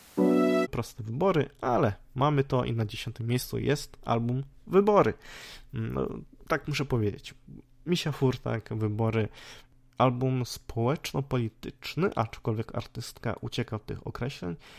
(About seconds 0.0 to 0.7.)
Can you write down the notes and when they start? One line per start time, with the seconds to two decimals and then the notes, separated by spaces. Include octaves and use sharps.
0.17 F#3 B3 D4 E5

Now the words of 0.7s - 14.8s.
proste wybory, ale mamy to i na dziesiątym miejscu jest album Wybory. No, tak muszę powiedzieć. Misia Furtak, Wybory, album społeczno-polityczny, aczkolwiek artystka ucieka od tych określeń,